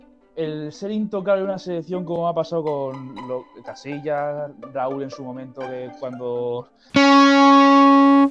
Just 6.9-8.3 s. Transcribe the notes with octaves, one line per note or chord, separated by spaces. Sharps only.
C#4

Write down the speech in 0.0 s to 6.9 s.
el ser intocable en una selección como ha pasado con Casillas, Raúl en su momento, que cuando